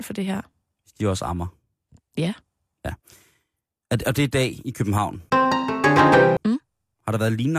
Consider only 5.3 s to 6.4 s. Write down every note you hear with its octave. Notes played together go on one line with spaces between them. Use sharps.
C4
A#5
A3
D3 G#4 C#5
F3 C4 C#4 D#4
C3 E3 G3 G5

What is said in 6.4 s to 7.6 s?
Mm. Har der været lignende